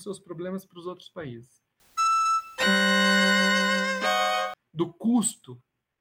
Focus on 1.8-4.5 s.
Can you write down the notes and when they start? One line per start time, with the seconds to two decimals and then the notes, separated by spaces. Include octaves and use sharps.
1.97 E6
2.58 G3 C5 F#6 A#6
4.01 D#5 F#5 C#6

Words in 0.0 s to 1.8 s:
seus problemas para os outros países,